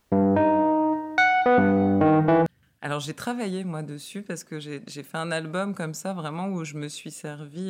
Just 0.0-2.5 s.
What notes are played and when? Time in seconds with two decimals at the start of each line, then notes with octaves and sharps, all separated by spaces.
0.12 G2
0.36 D#4
1.18 F#5
1.46 B3
1.57 G2
2.01 D#3
2.28 E3